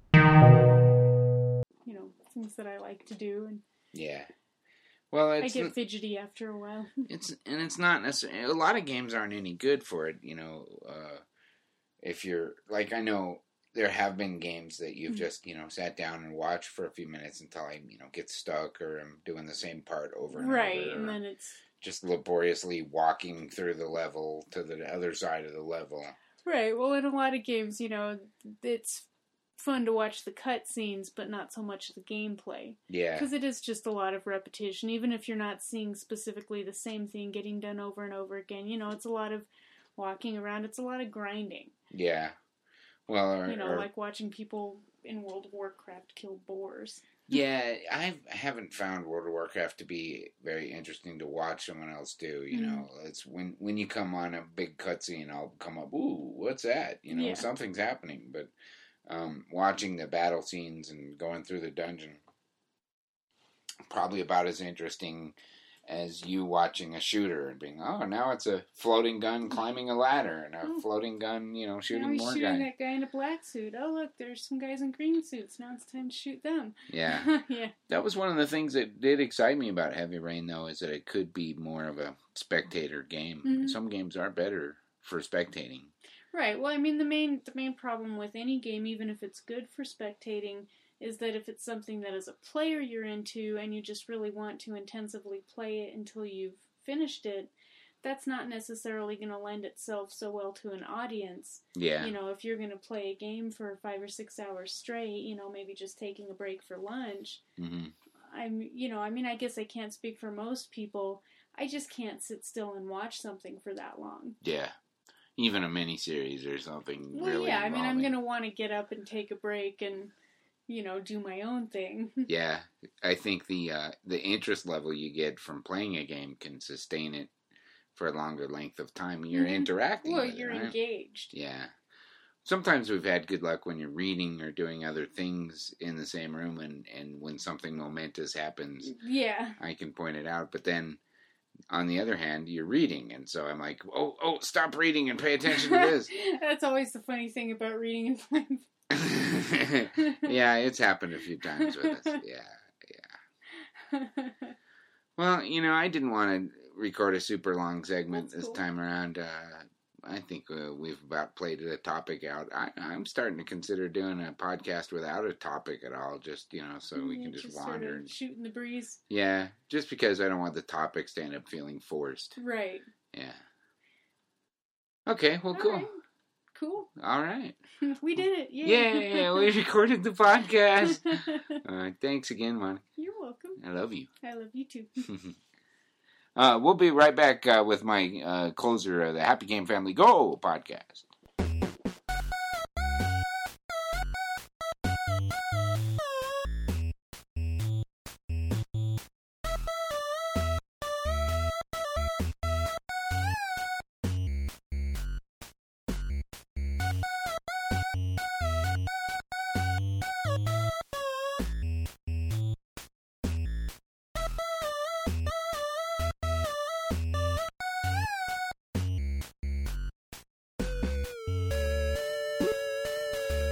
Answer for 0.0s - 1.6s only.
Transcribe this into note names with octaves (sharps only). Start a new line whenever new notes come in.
D#3
B2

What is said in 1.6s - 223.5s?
you know things that I like to do, and yeah. Well, I get fidgety after a while. it's and it's not necessarily a lot of games aren't any good for it you know uh if you're like i know there have been games that you've Mhm. just you know sat down and watched for a few minutes until i you know get stuck or i'm doing the same part over and right, over Right, and then it's just laboriously walking through the level to the other side of the level right. Well, in a lot of games, you know, it's fun to watch the cutscenes, but not so much the gameplay. yeah Because it is just a lot of repetition, even if you're not seeing specifically the same thing getting done over and over again. You know, it's a lot of walking around, it's a lot of grinding. yeah well or, You know, or- like watching people in World of Warcraft kill boars. Yeah, I've, I haven't found World of Warcraft to be very interesting to watch someone else do. You Mhm. know, it's when when you come on a big cutscene, I'll come up, ooh, what's that? You know, Yeah. something's happening. But um, watching the battle scenes and going through the dungeon, probably about as interesting as you watching a shooter and being, oh, now it's a floating gun climbing a ladder and a Oh. floating gun, you know, shooting now he's more shooting guys. that guy in a black suit. Oh, look, there's some guys in green suits. Now it's time to shoot them. Yeah. yeah. That was one of the things that did excite me about Heavy Rain, though, is that it could be more of a spectator game. Mhm. Some games are better for spectating. Right. Well, I mean, the main the main problem with any game, even if it's good for spectating, is that if it's something that as a player you're into and you just really want to intensively play it until you've finished it, that's not necessarily going to lend itself so well to an audience. Yeah, You know, if you're going to play a game for five or six hours straight, you know, maybe just taking a break for lunch. Mm-hmm. I'm, you know, I mean, I guess I can't speak for most people. I just can't sit still and watch something for that long. yeah. Even a miniseries or something. Well, really yeah, I mean, I'm gonna want to get up and take a break and, you know, do my own thing. Yeah, I think the uh, the interest level you get from playing a game can sustain it for a longer length of time. You're Mhm. interacting. well, with it, you're right? engaged. Yeah. Sometimes we've had good luck when you're reading or doing other things in the same room, and, and when something momentous happens, Yeah. I can point it out. But then, on the other hand, you're reading, and so I'm like, oh, oh, stop reading and pay attention to this. That's always the funny thing about reading and playing. yeah, it's happened a few times with us. Yeah, yeah. Well, you know, I didn't want to record a super long segment That's this cool. time around. Uh, I think uh, we've about played the topic out. I, I'm starting to consider doing a podcast without a topic at all, just you know, so we can just, sort wander. of and, shooting the breeze. yeah, just because I don't want the topics to end up feeling forced. Right. Yeah. Okay. Well, All cool. right. Cool. All right. we did it. Yay. Yeah, we recorded the podcast. All right. Thanks again, Monica. You're welcome. I love you. I love you too. Uh, we'll be right back uh, with my uh, closer the Happy Game Family Go podcast.